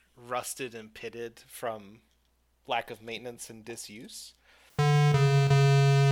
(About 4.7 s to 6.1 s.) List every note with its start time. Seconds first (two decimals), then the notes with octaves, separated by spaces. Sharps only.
4.79 D3
5.14 C#3
5.50 C#3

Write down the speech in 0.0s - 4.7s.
rusted and pitted from lack of maintenance and disuse.